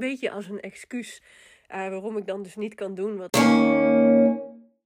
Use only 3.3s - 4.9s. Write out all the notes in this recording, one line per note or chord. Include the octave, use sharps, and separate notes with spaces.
D#2 A#3 C#4